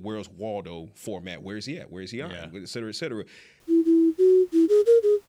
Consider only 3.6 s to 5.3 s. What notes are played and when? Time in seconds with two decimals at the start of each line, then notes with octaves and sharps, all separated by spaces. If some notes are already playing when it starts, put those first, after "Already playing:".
3.69 E4
3.85 E4
4.18 F#4
4.53 E4
4.69 G#4
4.86 A#4
5.03 G#4